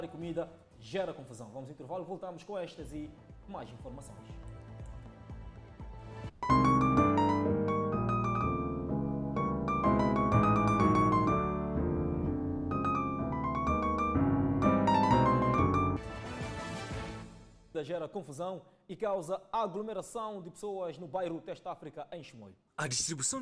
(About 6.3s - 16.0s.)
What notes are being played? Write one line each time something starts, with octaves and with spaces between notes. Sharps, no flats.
B5
C2 C3 D#3 G#3 C6
C#6
D6
G2 E3 A3 D4 D6
A#5
B5
G#2 D#3 G3 A#3 D#4
C#6
A#1 A#2 G3 D#6
D#6
D6
D#6
D#2 C#3 F3 A3 C4 D6
C#2 C#3 E3 G#3
D2 C#3 E3 G3 A#3 C#6
D6
C#2 B2 G#3 C4 E4 C6
B5
C#6
A1 G#2 E3 G#3 D6
D#6
D6
D6
A#1 G#2 D#3 F#3 C#6
C#6
C6
D2 D3 F#3 A3 D4 D6
F1 D#2 D3 F3
F#1 F2 D3
F#2 C#3 F3 G#3 C4 D#6
D#6
D6
D2 C3 E3
B5
C6
C#6
D#2 D#3 G#3 B3 D#4 D6
C#6
D6
G#1 F#2 C#3 E3
G#2 E3 G3 C4 D#4 D6
A#5
A5
B5
C2 B2 G#3 C4 D#4 A#5
C6
C6
D6
F#1 F#2 D3 F#3 C#6
D6